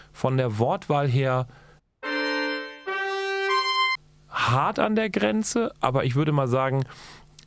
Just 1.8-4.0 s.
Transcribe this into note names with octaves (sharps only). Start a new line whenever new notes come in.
D4 A4 C5 A#5 C6
G4
C6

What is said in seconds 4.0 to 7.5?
hart an der Grenze, aber ich würde mal sagen,